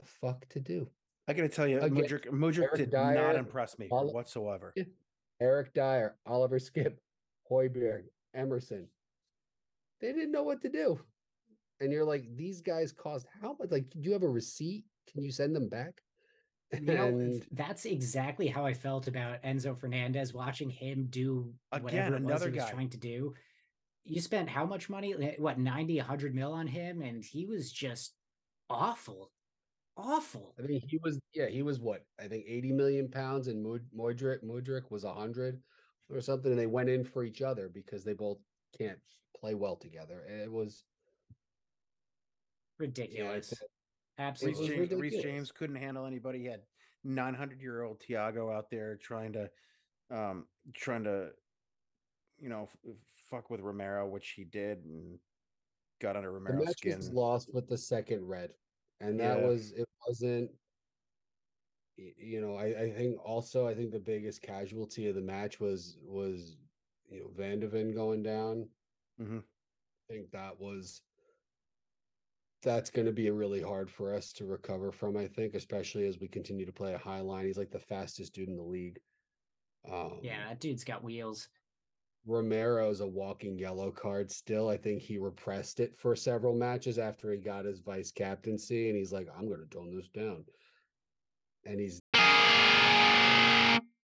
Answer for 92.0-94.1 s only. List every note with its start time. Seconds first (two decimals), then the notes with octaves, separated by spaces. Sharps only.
92.15 A#3 G#4